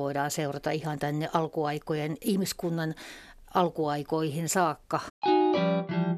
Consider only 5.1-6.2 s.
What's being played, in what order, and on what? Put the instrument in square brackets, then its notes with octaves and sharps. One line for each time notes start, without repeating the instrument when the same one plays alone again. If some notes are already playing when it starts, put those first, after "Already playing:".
[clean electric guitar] D#4 F#4 G#5
F3 G3 C#4 B4 D5
E3 F3 G3